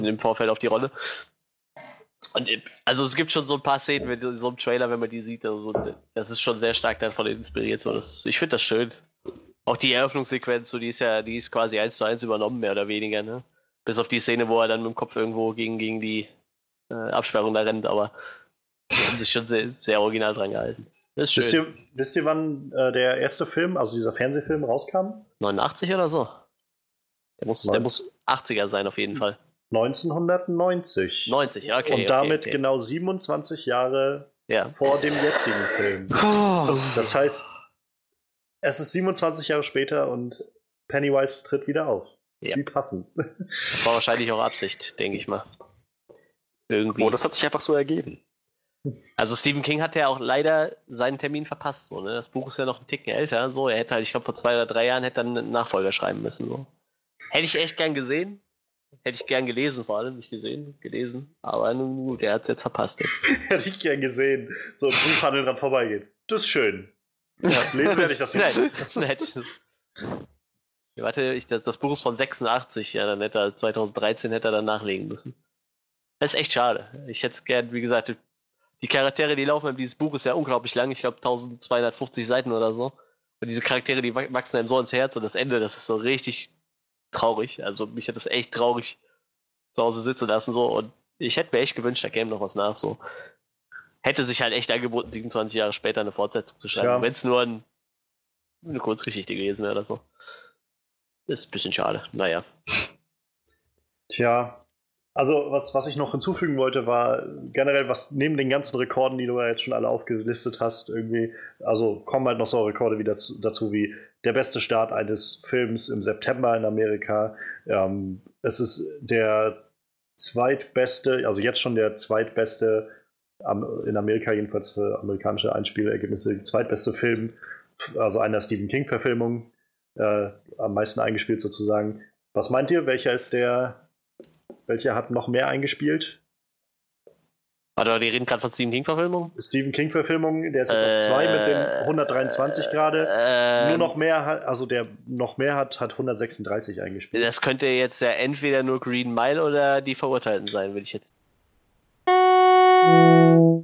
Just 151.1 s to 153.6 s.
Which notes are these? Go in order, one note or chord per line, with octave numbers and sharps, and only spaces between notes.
F#4
E3